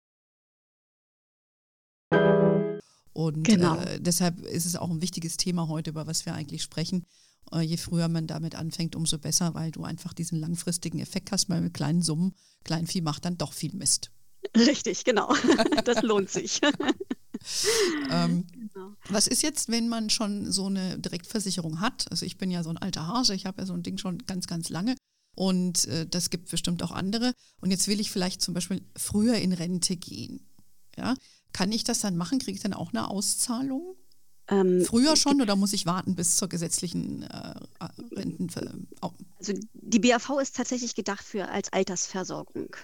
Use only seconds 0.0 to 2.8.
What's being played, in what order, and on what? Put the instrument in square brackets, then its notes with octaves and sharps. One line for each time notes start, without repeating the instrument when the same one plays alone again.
[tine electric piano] E3 G3 [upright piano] E4 G#4 G6